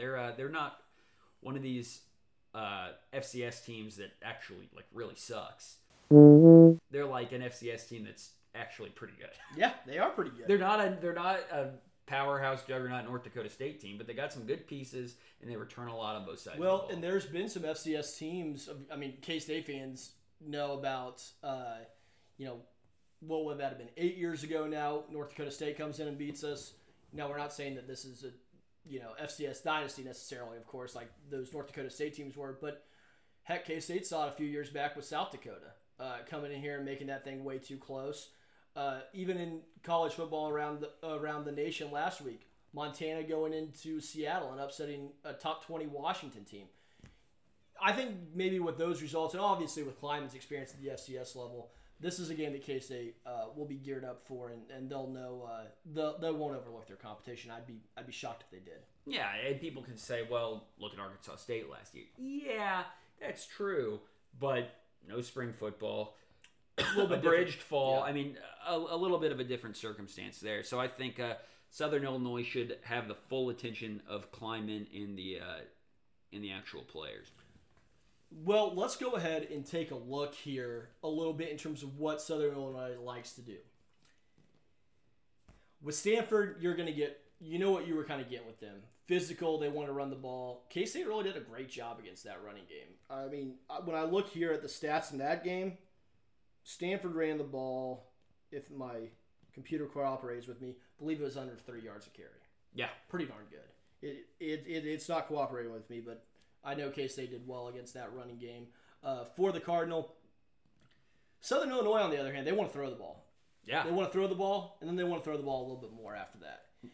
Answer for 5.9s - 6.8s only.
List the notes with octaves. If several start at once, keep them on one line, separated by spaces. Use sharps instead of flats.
D3
E3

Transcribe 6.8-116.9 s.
They're like an FCS team that's actually pretty good. Yeah, they are pretty good. they're not a they're not a powerhouse juggernaut North Dakota State team, but they got some good pieces and they return a lot on both sides. Well, the and there's been some FCS teams. I mean, K State fans know about. Uh, you know, what would that have been? Eight years ago now, North Dakota State comes in and beats us. Now we're not saying that this is a you know FCS dynasty necessarily, of course, like those North Dakota State teams were, but heck, K State saw it a few years back with South Dakota uh, coming in here and making that thing way too close. Uh, even in college football around the around the nation last week, Montana going into Seattle and upsetting a top twenty Washington team. I think maybe with those results, and obviously with Klieman's experience at the FCS level, this is a game that K State uh, will be geared up for, and, and they'll know uh, they'll, they won't overlook their competition. I'd be I'd be shocked if they did. Yeah, and people can say, well, look at Arkansas State last year. Yeah, that's true, but no spring football. a little bit abridged fall. Yeah. I mean, a, a, little bit of a different circumstance there. So I think uh, Southern Illinois should have the full attention of Klieman in the uh, in the actual players. Well, let's go ahead and take a look here a little bit in terms of what Southern Illinois likes to do. With Stanford, you're going to get, you know what you were kind of getting with them. Physical, they want to run the ball. K State really did a great job against that running game. I mean, when I look here at the stats in that game, Stanford ran the ball, if my computer cooperates with me, I believe it was under three yards of carry. Yeah. Pretty darn good. It, it, it, it's not cooperating with me, but I know K State did well against that running game. Uh, for the Cardinal, Southern Illinois, on the other hand, they want to throw the ball. Yeah. They want to throw the ball, and then they want to throw the ball a little bit more after that.